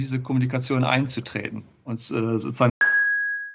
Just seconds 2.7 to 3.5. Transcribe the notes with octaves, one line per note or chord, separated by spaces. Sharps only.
G#6